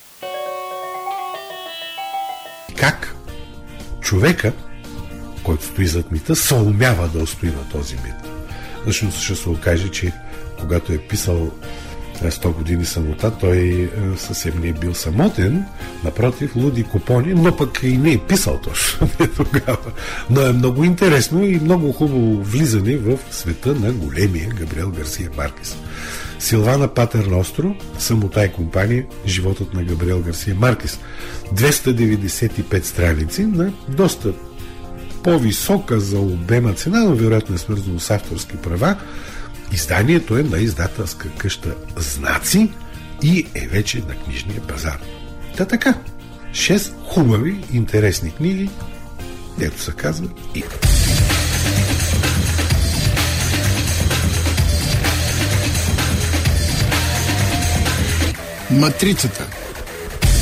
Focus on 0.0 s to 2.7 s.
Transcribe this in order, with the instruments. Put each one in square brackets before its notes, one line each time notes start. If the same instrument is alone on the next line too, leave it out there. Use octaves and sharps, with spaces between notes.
[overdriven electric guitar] F#4 [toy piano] C#5
[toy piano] D5
C#5
C#5
E5
F#5
[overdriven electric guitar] G4 [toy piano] G5
[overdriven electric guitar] F#4 [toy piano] F#5
[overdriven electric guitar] G4 [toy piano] E5
[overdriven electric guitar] F#4 [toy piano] E5
[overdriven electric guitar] E4 [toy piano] E5
[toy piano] E5
G5
G5
F#5
E5